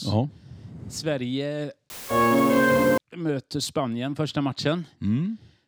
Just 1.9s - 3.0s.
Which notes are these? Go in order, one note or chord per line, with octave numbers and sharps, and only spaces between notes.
A#2 C#5
C#3
C#3 C5
G2